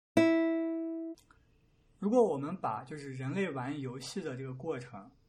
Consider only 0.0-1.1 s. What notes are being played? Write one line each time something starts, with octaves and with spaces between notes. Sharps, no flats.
E4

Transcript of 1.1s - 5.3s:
如果我们把就是人类玩游戏的这个过程